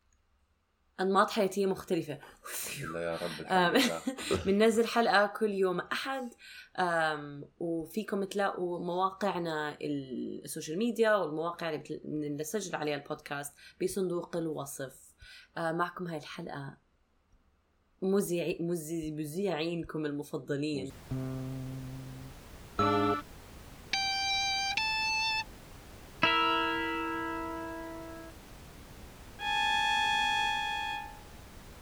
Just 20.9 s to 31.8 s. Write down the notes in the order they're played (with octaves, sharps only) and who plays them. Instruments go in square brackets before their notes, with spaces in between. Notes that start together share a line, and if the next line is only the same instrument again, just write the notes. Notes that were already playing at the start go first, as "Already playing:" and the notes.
[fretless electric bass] C3
[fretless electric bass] G#2 [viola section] D4 [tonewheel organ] G#4 F5 [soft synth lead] E6
[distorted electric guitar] G5
A5
[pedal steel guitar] E4 A#4 E5
[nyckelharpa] G#5 A5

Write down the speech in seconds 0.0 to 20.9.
أنماط حياتية مختلفة. لا يا رب لله. بننزل حلقة كل يوم أحد وفيكم تلاقوا مواقعنا ال- ال social media والمواقع اللي بنسجل عليها البودكاست بصندوق الوصف. آه، معكم هاي الحلقة. مذيعي مذي- مذيعينكم المفضلين.